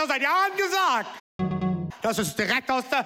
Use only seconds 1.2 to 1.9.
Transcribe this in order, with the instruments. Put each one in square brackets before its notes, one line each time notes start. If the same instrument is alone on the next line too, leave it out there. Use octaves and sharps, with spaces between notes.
[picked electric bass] F#2 D#3 G#3 [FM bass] F#3
[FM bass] F#3
F#3
F3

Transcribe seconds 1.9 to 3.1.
Das ist direkt aus der